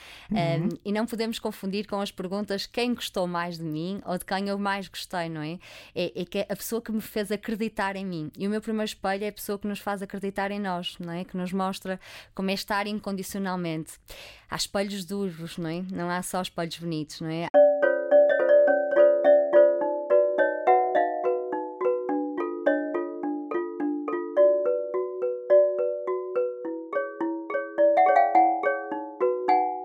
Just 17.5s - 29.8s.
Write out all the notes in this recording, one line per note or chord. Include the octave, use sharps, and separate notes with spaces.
C#4 D5
F4 A4 C5 C#5
C#4 D5
C#5 D#5
F4 A4 C5
D5
C#4 C#5
C#5
F4 A4 C5 D5
C#4 D5 E5
F4 A4 C5 D5
D#4
F#4 B4 D5
D#4 C#5 D#5
F#4 B4 E5 F#5
D#4 D#5 F5
F#4 B4
D#4
F#4 B4
D4
F4 A4
D4 C#5 D#5
F4 A4
D4
F4 A4
D4
F4 A4
F#4 D5
B4
F#4
B4
F#4 D5
B4
F#4
B4
E4
G#4 C#5
E4
G#4 C#5
E4 D5
E5 F#5
G#4 C#5
F5 G5
E4 F#5 G#5
G#4 C#5
D#4
F#4 B4
D#4 F#5 G#5